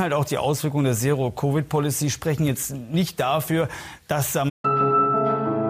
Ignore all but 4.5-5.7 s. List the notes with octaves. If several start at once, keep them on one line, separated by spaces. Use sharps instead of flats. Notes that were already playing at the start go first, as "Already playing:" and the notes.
C#3 E6
C#3
C#3
A3
A3
A2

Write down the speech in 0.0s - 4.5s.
halt auch die Auswirkungen der Zero-Covid-Policy sprechen jetzt nicht dafür, dass sagen